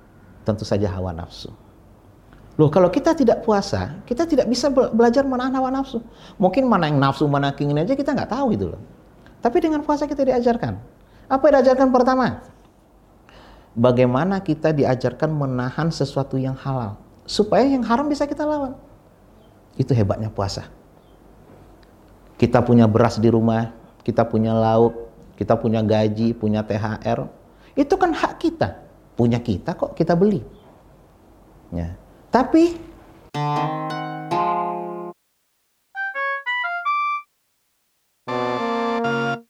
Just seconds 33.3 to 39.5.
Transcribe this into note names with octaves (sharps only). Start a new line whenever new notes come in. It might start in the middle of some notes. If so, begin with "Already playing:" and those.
D3
D#3 C4
F#5
F3 G#3
G5
C#5
B5
F5
D6
B2 C4 D5 A5
A#3
C#3 F4 F5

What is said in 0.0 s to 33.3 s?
Tentu saja hawa nafsu. Loh, kalau kita tidak puasa, kita tidak bisa belajar menahan hawa nafsu. Mungkin mana yang nafsu, mana keinginan aja kita nggak tahu gitu loh. Tapi dengan puasa kita diajarkan. Apa yang diajarkan pertama? Bagaimana kita diajarkan menahan sesuatu yang halal. Supaya yang haram bisa kita lawan. Itu hebatnya puasa. Kita punya beras di rumah, kita punya lauk, kita punya gaji, punya THR. Itu kan hak kita. Punya kita kok kita beli. Ya. Tapi